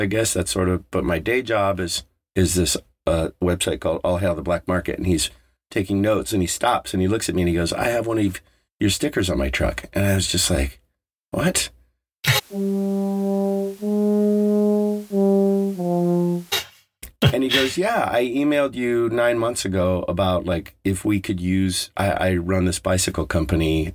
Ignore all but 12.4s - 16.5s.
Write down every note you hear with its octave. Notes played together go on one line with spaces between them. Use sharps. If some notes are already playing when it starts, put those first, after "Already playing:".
G3
G#3
G3
F3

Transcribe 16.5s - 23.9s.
and he goes, Yeah, I emailed you nine months ago about like if we could use, I, I run this bicycle company.